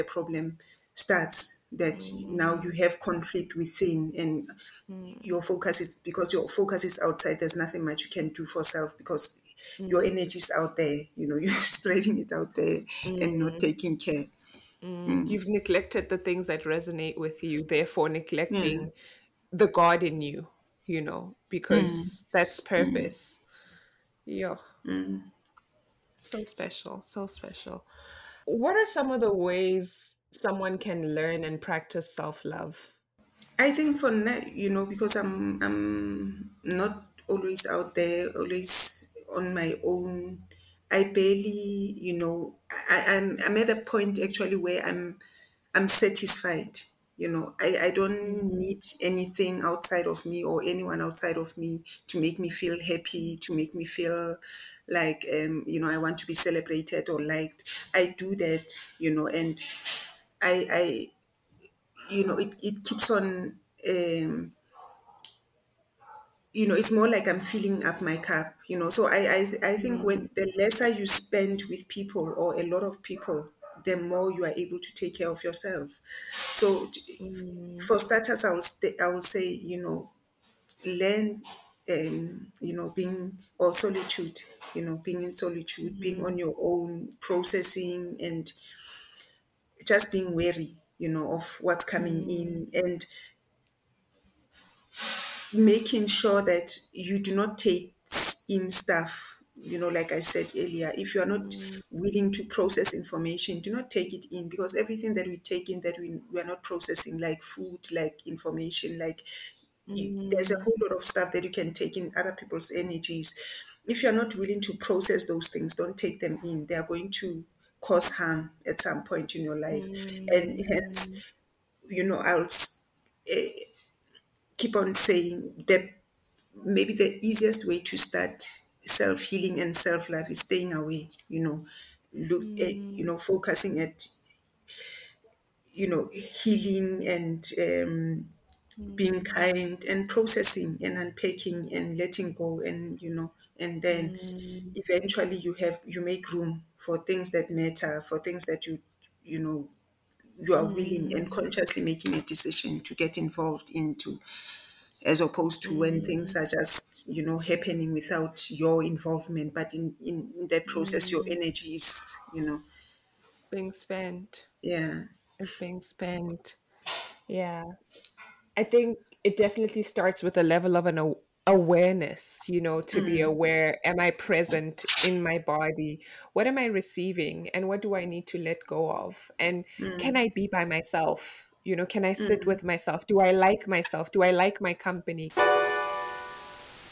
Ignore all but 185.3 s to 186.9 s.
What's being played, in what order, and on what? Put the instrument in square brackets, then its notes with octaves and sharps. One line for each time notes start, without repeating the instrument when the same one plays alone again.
[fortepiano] F#4 G#4 B4 D5 F#5